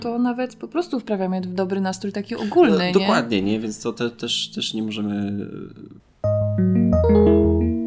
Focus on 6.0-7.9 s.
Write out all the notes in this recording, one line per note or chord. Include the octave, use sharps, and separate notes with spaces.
G#2 D#5
G#2
F#3
A#3
E2 D#5
A#4
G#3
G#4
G#3 E4
E2
A#3